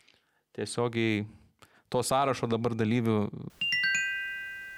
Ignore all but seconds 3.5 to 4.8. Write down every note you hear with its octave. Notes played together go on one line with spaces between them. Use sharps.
F7
B6
G6
D#7